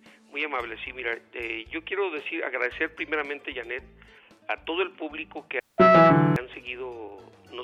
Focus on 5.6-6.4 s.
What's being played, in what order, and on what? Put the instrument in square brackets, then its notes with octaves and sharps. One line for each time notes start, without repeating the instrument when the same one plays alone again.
[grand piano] F#3 [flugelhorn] E5
[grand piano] E3
D3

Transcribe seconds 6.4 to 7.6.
han seguido no